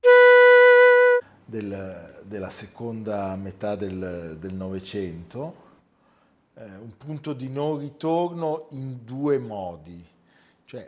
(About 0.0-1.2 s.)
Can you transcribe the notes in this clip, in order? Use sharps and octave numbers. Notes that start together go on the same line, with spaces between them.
B4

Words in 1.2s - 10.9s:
del, della seconda metà del Novecento, eh, un punto di non ritorno in due modi cioè